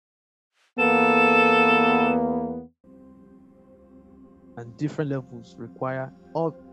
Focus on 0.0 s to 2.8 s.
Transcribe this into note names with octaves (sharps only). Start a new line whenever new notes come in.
E2 A#3 B3 A4 E7